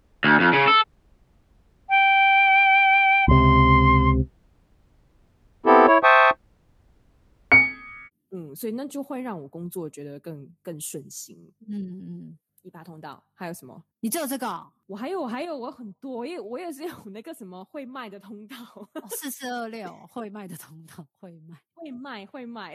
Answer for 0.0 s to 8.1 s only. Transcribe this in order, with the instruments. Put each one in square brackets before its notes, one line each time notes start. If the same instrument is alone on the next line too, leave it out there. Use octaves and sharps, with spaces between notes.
[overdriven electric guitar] D2
F2
C#3
A4
[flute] G5
[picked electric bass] C#2 C3 [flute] C6
[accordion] B3 C4 E4 G4 A4
E4 C#5
C5 E5 G5 A5 C#6 D#6
[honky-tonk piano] C#7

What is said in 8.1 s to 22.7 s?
嗯，所以那就会让我工作觉得更更顺心，嗯嗯。一八通道还有什么？你只有这个？哦？我还有，我还有，我很多，因为我也是有那个什么会卖的通道，四四二六会卖的通道，会卖，会卖，会卖。